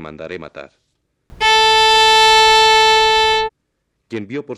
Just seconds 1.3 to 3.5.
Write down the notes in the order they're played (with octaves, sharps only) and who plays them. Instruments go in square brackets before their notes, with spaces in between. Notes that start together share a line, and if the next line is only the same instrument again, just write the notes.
[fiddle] A4